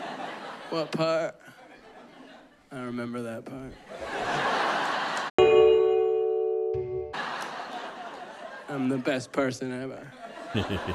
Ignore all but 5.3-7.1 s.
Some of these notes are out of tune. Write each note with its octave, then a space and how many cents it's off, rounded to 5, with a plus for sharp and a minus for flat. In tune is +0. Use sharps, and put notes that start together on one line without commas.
F#4 +15 A4 +0 D5 +20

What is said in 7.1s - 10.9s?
I'm the best person ever.